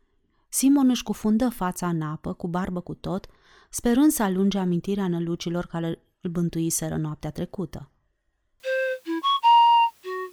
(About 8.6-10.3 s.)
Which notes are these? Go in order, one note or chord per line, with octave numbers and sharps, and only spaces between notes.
C5
E4
C#6
A#5
F#4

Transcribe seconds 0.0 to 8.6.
Simon își cufundă fața în apă, cu barbă cu tot, sperând să alunge amintirea nălucilor care îl bântuiseră noaptea trecută.